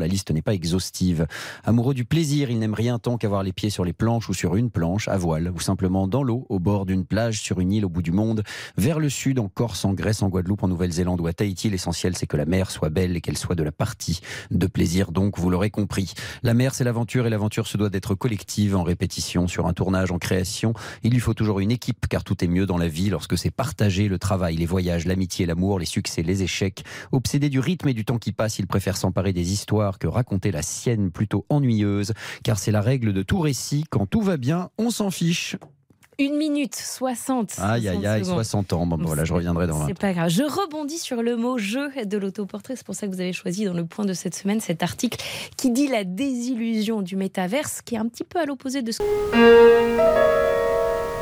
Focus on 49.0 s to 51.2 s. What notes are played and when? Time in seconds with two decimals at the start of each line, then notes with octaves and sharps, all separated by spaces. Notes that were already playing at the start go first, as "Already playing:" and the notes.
Already playing: G#4
49.33 A#3 A#4
49.98 E5
50.06 D#5
50.16 C#5